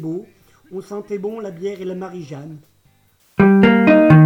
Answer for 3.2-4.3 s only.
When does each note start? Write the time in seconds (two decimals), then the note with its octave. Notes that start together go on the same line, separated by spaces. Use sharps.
3.40 G3
3.63 A#3
3.87 D#4
4.10 D#3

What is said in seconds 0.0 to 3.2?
beaux, on sentait bon la bière et la Marie-Jeanne.